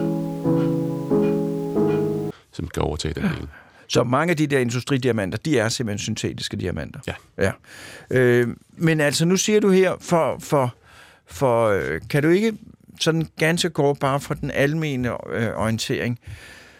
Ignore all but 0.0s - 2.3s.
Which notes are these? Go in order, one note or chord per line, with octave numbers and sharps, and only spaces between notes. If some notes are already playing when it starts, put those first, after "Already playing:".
Already playing: E3 G#3 C#4
C#3 E3 B3
E3 G#3 C#4 G#4
G#2 D#3 A3 E4 G#4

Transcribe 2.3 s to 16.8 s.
som kan overtage den del. Så mange af de der industridiamanter, de er simpelthen syntetiske diamanter. Ja. ja. Øh, men altså, nu siger du her, for, for, for øh, kan du ikke sådan ganske kort, bare for den almene øh, orientering,